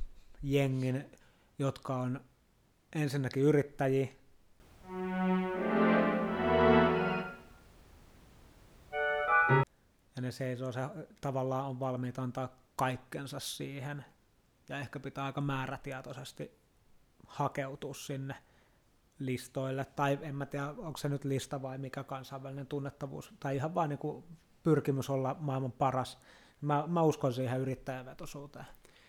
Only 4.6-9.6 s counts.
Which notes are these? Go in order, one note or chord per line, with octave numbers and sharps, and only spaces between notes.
F#3
F3 G#3 A3 C4 D4 G4
E2 A#3 F#4 A4 E5 B5
F#3 F6 D#7
A4 D5 F#5
B4 D#5 G#5 D6 E6 F#6
C#3 G4 G#4 C#5 A#5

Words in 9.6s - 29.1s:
ja ne seisoo, se tavallaan on valmiit antaa kaikkensa siihen, ja ehkä pitää aika määrätietoisesti hakeutua sinne listoille, tai en mä tiedä, onko se nyt lista vai mikä kansainvälinen tunnettavuus, tai ihan vaan niin pyrkimys olla maailman paras. Mä, mä uskon siihen yrittäjävetosuuteen.